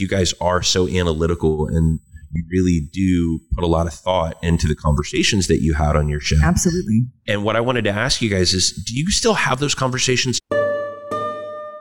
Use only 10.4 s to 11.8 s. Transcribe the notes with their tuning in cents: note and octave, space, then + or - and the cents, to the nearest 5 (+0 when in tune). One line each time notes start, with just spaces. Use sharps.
D5 -15
D5 +45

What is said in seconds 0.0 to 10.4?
You guys are so analytical and you really do put a lot of thought into the conversations that you had on your show. Absolutely. And what I wanted to ask you guys is, do you still have those conversations